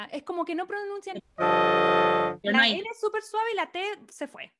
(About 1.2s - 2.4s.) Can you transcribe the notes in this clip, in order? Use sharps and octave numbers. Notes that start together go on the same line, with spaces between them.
G2 D3 F3 A4 C#5 D#5